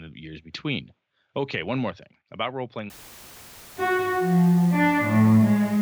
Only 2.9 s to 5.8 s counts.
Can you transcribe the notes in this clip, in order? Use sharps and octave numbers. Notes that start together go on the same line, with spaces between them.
F#4
F3
D4
A2
G#3